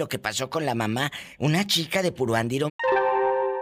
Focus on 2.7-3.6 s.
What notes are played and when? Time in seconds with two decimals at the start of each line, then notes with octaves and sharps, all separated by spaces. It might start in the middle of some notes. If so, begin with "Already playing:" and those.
2.79 A#5
2.84 C5
2.88 A5
2.92 G4
2.96 G5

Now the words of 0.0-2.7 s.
lo que pasó con la mamá? Una chica de Puruandiro,